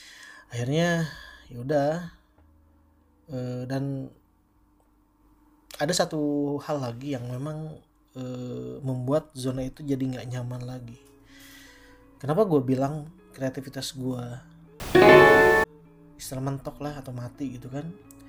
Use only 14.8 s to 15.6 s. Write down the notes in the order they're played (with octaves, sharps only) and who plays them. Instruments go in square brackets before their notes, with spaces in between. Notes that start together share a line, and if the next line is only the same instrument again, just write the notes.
[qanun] F#4
G#3
A4